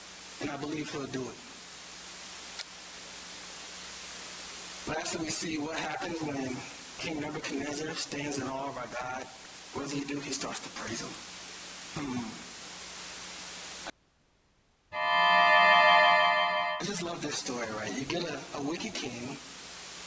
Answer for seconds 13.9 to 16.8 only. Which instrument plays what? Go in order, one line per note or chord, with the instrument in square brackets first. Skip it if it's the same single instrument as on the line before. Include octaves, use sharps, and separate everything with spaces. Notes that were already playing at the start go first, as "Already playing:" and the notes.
[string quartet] D#5 F5 A5 B5 C6 D6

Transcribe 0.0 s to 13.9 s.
And I believe he'll do it. Lastly, we see what happens when King Nebuchadnezzar stands in awe of our God. What does he do? He starts to praise him. Hmm.